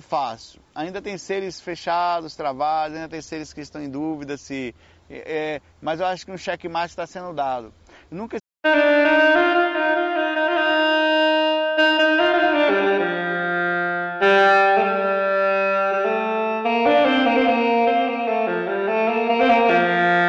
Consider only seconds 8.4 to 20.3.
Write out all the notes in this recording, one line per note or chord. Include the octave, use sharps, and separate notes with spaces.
D#4
D4
D#4
F4
F4
D#4
F4
D#4
D#4
F4
D#4
D#4
D#4
F4
F4
D#4
D4
G3
G3
F3
G3
A3
G3
G3
A3
A#3
D4
C4
A#3
C4
A#3
C4
A#3
A3
F3
G3
A3
A#3
A#3
C4
A#3
F3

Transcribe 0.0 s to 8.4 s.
fácil. Ainda tem seres fechados, travados, ainda tem seres que estão em dúvida se. É, mas eu acho que um checkmate está sendo dado. Nunca